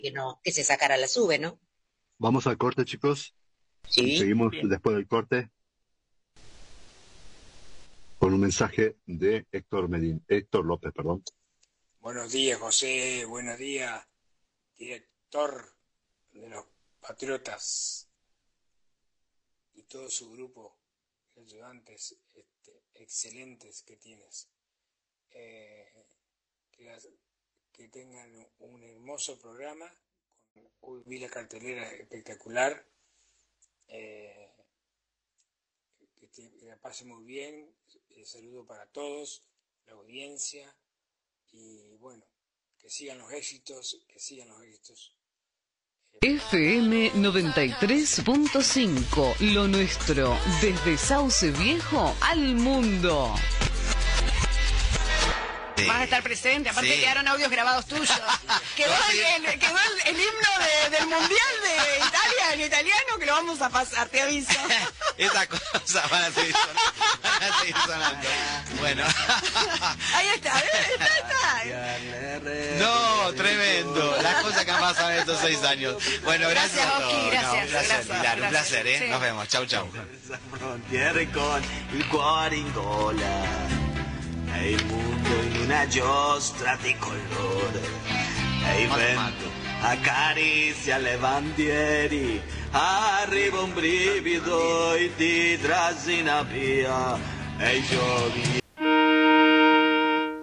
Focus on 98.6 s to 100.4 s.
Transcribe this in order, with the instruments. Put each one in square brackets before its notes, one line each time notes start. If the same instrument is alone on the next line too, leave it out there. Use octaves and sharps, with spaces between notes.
[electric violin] D#4 A#4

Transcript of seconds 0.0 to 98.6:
que no, que se sacara la sube, ¿no? Vamos al corte, chicos. Sí. Seguimos después del corte con un mensaje de Héctor Medín, Héctor López, perdón. Buenos días, José. Buenos días, director de los Patriotas y todo su grupo de ayudantes este, excelentes que tienes. Eh, que, tengan un hermoso programa. Hoy vi la cartelera espectacular. Eh, que, la pase muy bien. Saludo para todos, la audiencia. Y bueno, que sigan los éxitos, que sigan los éxitos. FM 93.5, lo nuestro, desde Sauce Viejo al mundo. Vas a estar presente, aparte quedaron audios grabados tuyos. quedó el, quedó el, himno del Mundial de Italia en italiano que lo vamos a pasar, te aviso. Esa cosa van a seguir sonando. Bueno. Ahí está, está, está. No, tremendo. Las cosas que han pasado en estos seis años. Bueno, gracias, a todos. Gracias, un placer, gracias, Pilar, un placer, ¿eh? Nos vemos. Chau, chau. Frontiere con il cuore in gola e il mondo in una giostra di colore e il vento accarezza le bandiere arriva un brivido e ti trascina via e giochi